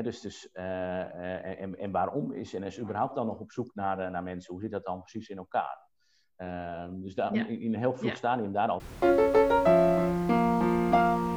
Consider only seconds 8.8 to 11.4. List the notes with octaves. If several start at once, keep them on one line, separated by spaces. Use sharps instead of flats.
C#4 F4
A4
C#4 A4
A#4
F3 E5
F3
A#3
F3
A#3 F5